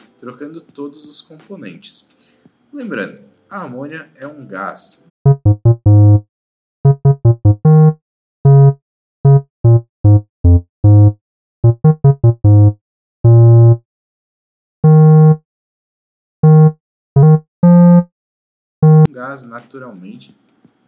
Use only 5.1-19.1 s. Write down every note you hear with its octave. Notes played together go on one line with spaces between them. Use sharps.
C#3
G#2
A#2
G#2
C#3
C#3
A#2
G#2
D#3
C#3
C#3
A#2
G#2
F2
G#2
A#2
D#3
C#3
A#2
G#2
A#2
D#3
D#3
C#3
D#3
F3
D#3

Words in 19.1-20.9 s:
Um gás, naturalmente,